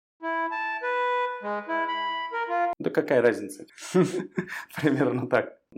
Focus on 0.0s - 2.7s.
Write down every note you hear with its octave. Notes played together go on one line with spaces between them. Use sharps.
E4
A5
B4
G#3
E4
B5
A#4
F4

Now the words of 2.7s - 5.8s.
Да какая разница? Примерно так.